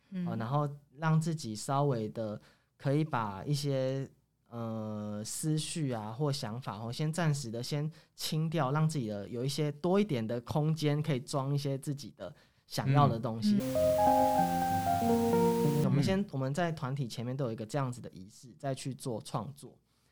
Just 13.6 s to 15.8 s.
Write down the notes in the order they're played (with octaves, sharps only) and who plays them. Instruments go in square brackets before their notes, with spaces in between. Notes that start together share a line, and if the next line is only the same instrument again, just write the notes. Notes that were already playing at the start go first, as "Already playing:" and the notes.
Already playing: [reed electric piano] C3 C4 C5
F2 D#5
G#5
C4 G5
F3 G5
G5
G2
F5
A#3
A#4
F3 A#4
D3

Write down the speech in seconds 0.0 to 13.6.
啊，然后让自己稍微的可以把一些呃思绪啊或想法，哦，先暂时的先清掉，让自己的有一些多一点的空间，可以装一些自己的想要的东西。